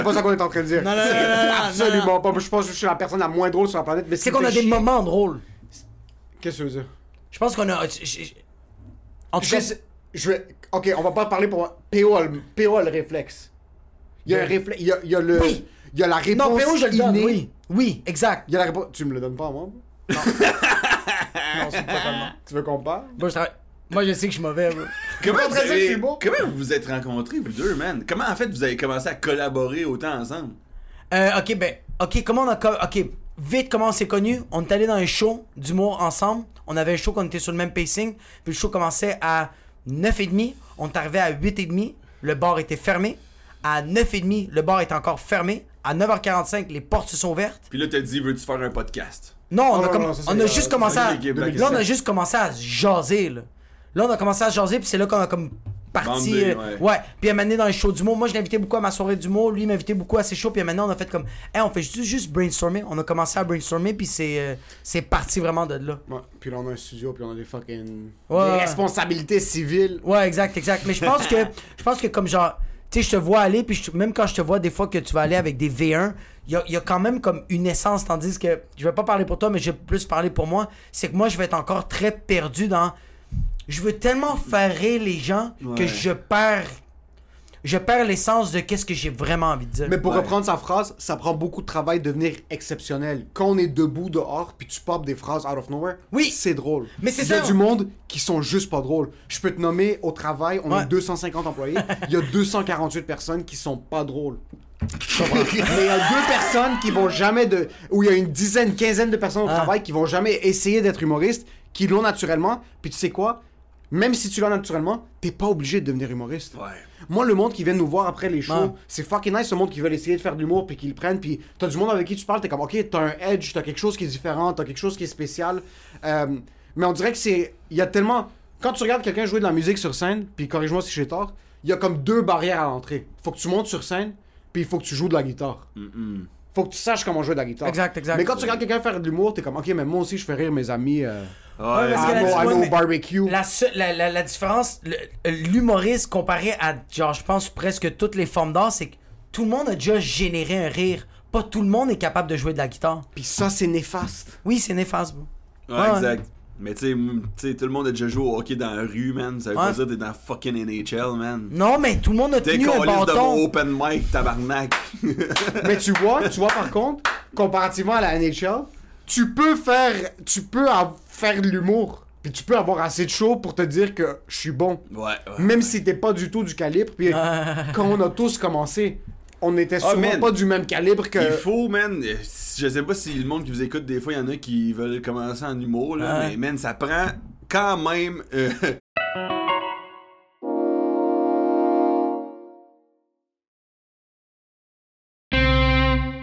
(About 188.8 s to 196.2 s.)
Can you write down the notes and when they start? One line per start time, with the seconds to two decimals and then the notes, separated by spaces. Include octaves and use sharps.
188.97 E5 F#5
189.15 F#3
189.30 E4 F#4
189.48 F#4 C#5 A#5 C6 C#6
189.61 F#4 B5
190.44 A#3 C#4 D#4 F4
195.33 B1 C#3 C4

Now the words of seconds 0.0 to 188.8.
c'est pas ça qu'on est en train de dire. Non, non, non, non, non, Absolument pas. Je pense que je suis la personne la moins drôle sur la planète. mais C'est qu'on a des chier- moments drôles. Qu'est-ce que tu veux dire? Je pense qu'on a. je- je- En tout cas, je vais. Ok, on va pas parler pour. PO a le, PO a le réflexe. Il y a Le- un réflexe. Il y a, il y a le. Oui. Il y a la réponse. non, PO, je le donne. innée. Oui, oui, exact. Il y a la réponse. Tu me le donnes pas à moi? bro? Non, c'est totalement. Tu veux qu'on parle? Moi, je travaille- Moi, je sais que je suis mauvais, bro. Comment Pas vous, avez... beau? Comment vous vous êtes rencontrés, vous deux, man? Comment en fait vous avez commencé à collaborer autant ensemble? Euh, ok, ben, ok, comment on a. co- Ok, vite, comment on s'est connus? On est allé dans un show d'humour ensemble. On avait un show qu'on était sur le même pacing. Puis le show commençait à 9h30. On est arrivé à 8h30. Le bar était fermé. À 9h30, le bar était encore fermé. À 9h45, les portes se sont ouvertes. Puis là, t'as dit, veux-tu faire un podcast? Non, on, Non, a, non, comm- non, ça, c'est, on a juste ça, commencé à. 2017. Là, on a juste commencé à se jaser, là. Là, on a commencé à jaser, puis c'est là qu'on a comme parti. Euh, ouais. ouais. Puis à un moment donné, dans les shows d'humour, moi, je l'invitais beaucoup à ma soirée d'humour. Lui, il m'invitait beaucoup à ses shows. Puis maintenant, on a fait comme. Hey, on fait juste, juste brainstormer. On a commencé à brainstormer, puis c'est euh, c'est parti vraiment de là. Ouais. Puis là, on a un studio, puis on a des fucking. Ouais. Des responsabilités civiles. Ouais, exact, exact. Mais je pense que, je pense que comme genre, tu sais, je te vois aller, puis même quand je te vois des fois que tu vas aller avec des V1, il y a, il y a quand même comme une essence, tandis que, je vais pas parler pour toi, mais je vais plus parler pour moi, c'est que moi, je vais être encore très perdu dans, je veux tellement faire rire les gens que je perds, je perds l'essence de qu'est-ce que j'ai vraiment envie de dire. Mais pour Ouais. reprendre sa phrase, ça prend beaucoup de travail de devenir exceptionnel. Quand on est debout dehors, puis tu popes des phrases out of nowhere, Oui. c'est drôle. Mais c'est Il y a ça. du monde qui sont juste pas drôles. Je peux te nommer au travail, on Ouais. a 250 employés, il y a 248 personnes qui sont pas drôles. Mais il y a deux personnes qui vont jamais de. Ou il y a une dizaine, quinzaine de personnes au Ah. travail qui vont jamais essayer d'être humoristes, qui l'ont naturellement. Puis tu sais quoi? Même si tu l'as naturellement, t'es pas obligé de devenir humoriste. Ouais. Moi, le monde qui vient nous voir après les shows, Ouais. c'est fucking nice, ce monde qui veut essayer de faire de l'humour puis qu'ils le prennent. Puis t'as du monde avec qui tu parles, t'es comme, ok, t'as un edge, t'as quelque chose qui est différent, t'as quelque chose qui est spécial. Euh, mais on dirait que c'est. Il y a tellement. Quand tu regardes quelqu'un jouer de la musique sur scène, puis corrige-moi si j'ai tort, il y a comme deux barrières à l'entrée. Faut que tu montes sur scène, puis il faut que tu joues de la guitare. Faut que tu saches comment jouer de la guitare. Exact, exact. Mais quand tu regardes quelqu'un faire de l'humour, t'es comme, ok, mais moi aussi, je fais rire mes amis euh, Ouais, Ouais. parce que à, la- à nos barbecue. La, seule- la, la, la différence, l'humoriste comparé à, genre, je pense presque toutes les formes d'art, c'est que tout le monde a déjà généré un rire. Pas tout le monde est capable de jouer de la guitare. Puis ça, c'est néfaste. Oui, c'est néfaste, Ouais. exact. Mais tu sais, tout le monde a déjà joué au hockey dans la rue, man. Ça veut pas dire que t'es dans fucking NHL, man. Non, mais tout le monde a tenu un calice de bâton. open mic, tabarnak. Mais tu vois, tu vois par contre, comparativement à la NHL, tu peux faire, tu peux faire de l'humour, puis tu peux avoir assez de show pour te dire que je suis bon, ouais, ouais. même si t'es pas du tout du calibre. Puis quand on a tous commencé, on était Ah, sûrement pas du même calibre que. Il faut, man. Je sais pas si le monde qui vous écoute, des fois, il y en a qui veulent commencer en humour, là. Ouais. Mais, man, ça prend quand même euh,